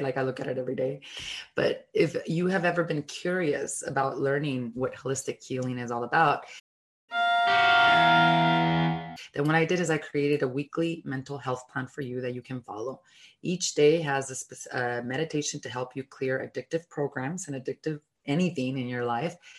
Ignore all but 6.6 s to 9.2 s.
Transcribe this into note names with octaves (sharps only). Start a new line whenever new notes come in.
F5 A#5
F#4 G4
E2